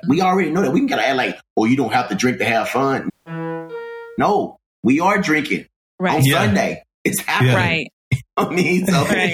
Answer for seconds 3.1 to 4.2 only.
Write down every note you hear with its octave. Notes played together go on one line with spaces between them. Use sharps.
E3
A#4